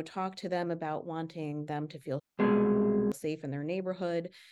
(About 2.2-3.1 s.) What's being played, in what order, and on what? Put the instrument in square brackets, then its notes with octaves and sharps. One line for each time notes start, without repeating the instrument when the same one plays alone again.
[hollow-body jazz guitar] C2 B2 G#3